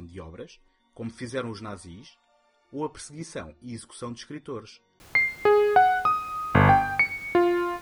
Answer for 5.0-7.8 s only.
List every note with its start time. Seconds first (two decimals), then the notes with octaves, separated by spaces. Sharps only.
5.15 C7
5.45 G#4
5.76 F#5
6.05 D#6
6.55 G1
6.69 G5
6.99 C#7
7.35 F4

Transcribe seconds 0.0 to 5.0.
de obras, como fizeram os nazis, ou a perseguição e execução de escritores,